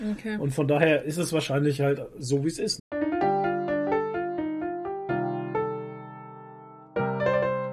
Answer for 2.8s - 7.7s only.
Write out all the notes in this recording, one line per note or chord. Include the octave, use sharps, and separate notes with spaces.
D4
D#4
F4
D3 G3 G4
F4
D4
G4
A4
F4
D#4
F4
G4
C3 D#3 G3 F4
A4
C3 G3 A#4
D5
C5
D5
C5